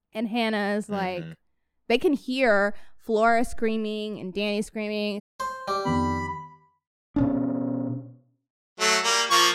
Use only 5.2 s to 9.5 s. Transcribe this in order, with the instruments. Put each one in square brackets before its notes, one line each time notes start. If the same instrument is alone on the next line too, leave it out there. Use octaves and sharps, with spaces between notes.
[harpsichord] C5
[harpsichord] G3 [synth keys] D6
[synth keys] F2 D#3 B3 [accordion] B5
[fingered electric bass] B2 C#4 D4
[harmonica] F#3 A3
G3 A#3
F3 A#3 C#6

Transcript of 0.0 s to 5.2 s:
And Hannah is like they can hear Flora screaming and Dani screaming.